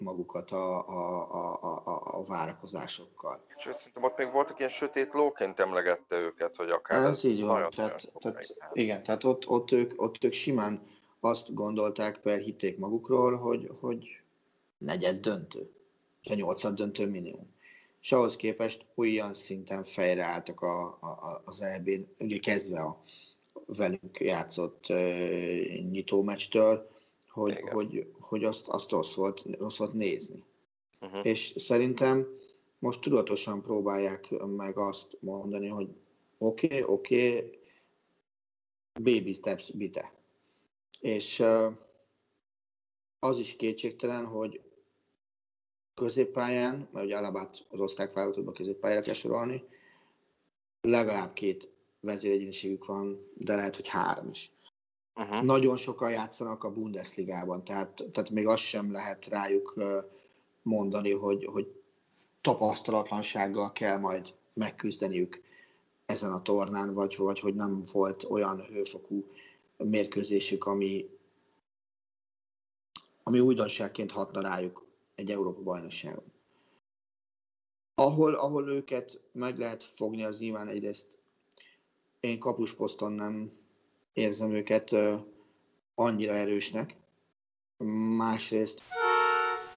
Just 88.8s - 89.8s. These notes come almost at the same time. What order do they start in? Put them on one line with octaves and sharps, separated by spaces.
F#5 A#4 A4 F#4 A#5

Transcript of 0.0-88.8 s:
magukat a, a, a, a, a várakozásokkal. Sőt, szerintem ott még voltak ilyen sötét lóként emlegette őket, hogy akár ez, ez így van, tehát, tehát, igen, tehát ott, ott, ők, ott ők simán azt gondolták, per hitték magukról, hogy, hogy negyed döntő, vagy nyolcad döntő minimum. És ahhoz képest olyan szinten fejreálltak a, a, az EB-n, ugye kezdve a velünk játszott uh, nyitó meccstől, hogy, hogy, hogy azt, azt rossz, volt, rossz volt nézni. Uh-huh. És szerintem most tudatosan próbálják meg azt mondani, hogy oké, okay, oké, okay, baby steps bite. És az is kétségtelen, hogy középpályán, mert ugye Alabát az osztrák válogatottba középpályára kell sorolni, legalább két vezéregyéniségük van, de lehet, hogy három is. Uh-huh. Nagyon sokan játszanak a Bundesligában, tehát, tehát még azt sem lehet rájuk mondani, hogy, hogy tapasztalatlansággal kell majd megküzdeniük ezen a tornán, vagy, vagy hogy nem volt olyan hőfokú mérkőzésük, ami, ami újdonságként hatna rájuk egy Európa bajnokságon. Ahol, ahol őket meg lehet fogni, az nyilván egyrészt én kapusposzton nem érzem őket annyira erősnek, másrészt